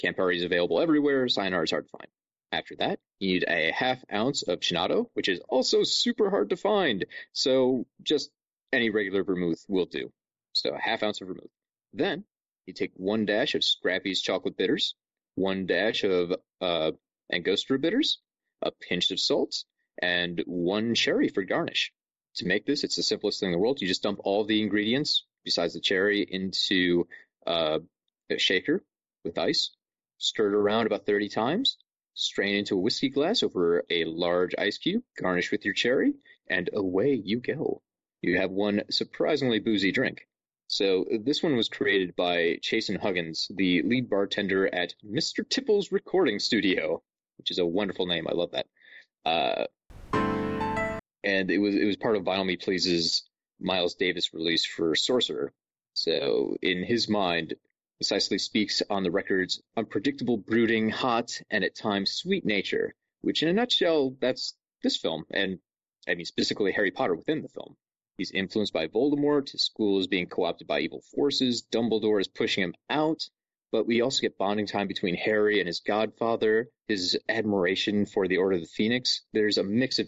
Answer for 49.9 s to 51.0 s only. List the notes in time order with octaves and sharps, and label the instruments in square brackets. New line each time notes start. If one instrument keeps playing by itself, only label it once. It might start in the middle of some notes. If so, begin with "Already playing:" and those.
[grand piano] G2 D3 A3 C4 E4 C6
A5
E5